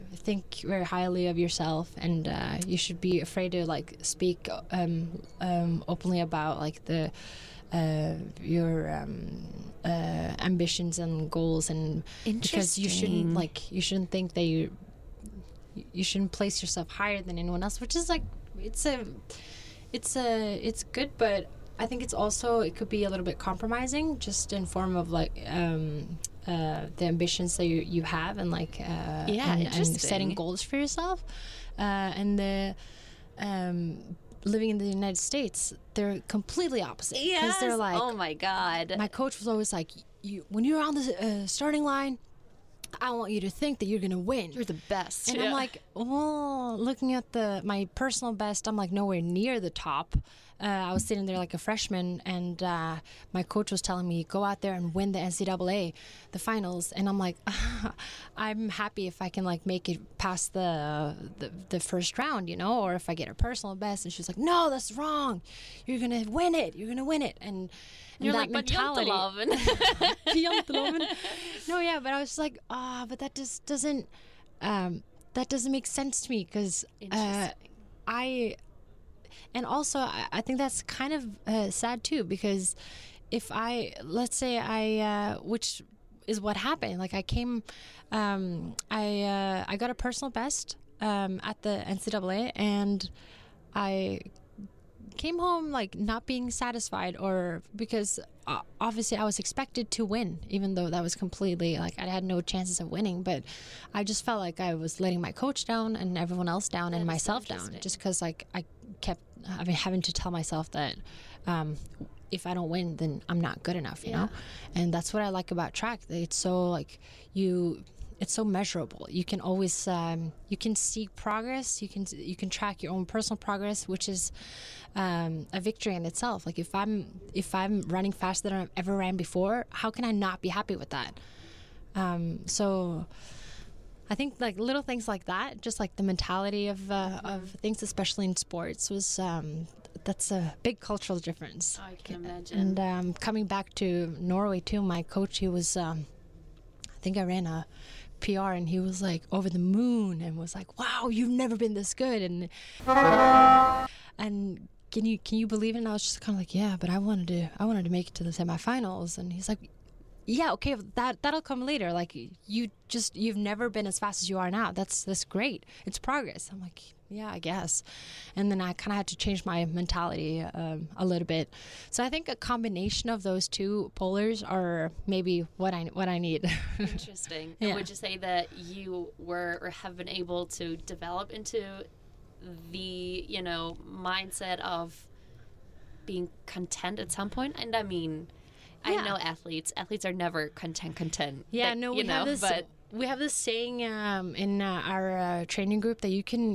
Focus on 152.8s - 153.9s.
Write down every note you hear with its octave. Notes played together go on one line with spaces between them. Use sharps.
C4
C#4
E3
A3
C4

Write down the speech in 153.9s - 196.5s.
and can you can you believe it? And I was just kind of like, "Yeah, but I wanted to I wanted to make it to the semifinals." And he's like, "Yeah, okay, that that'll come later. Like you just you've never been as fast as you are now. That's that's great. It's progress." I'm like, "Yeah, I guess." And then I kind of had to change my mentality um, a little bit. So I think a combination of those two polars are maybe what I what I need. Interesting. Yeah. And would you say that you were or have been able to develop into the, you know, mindset of being content at some point? And I mean, I know athletes. Athletes are never content, content. Yeah, Like, no, you we know, have this. but we have this saying um, in uh, our uh, training group that you can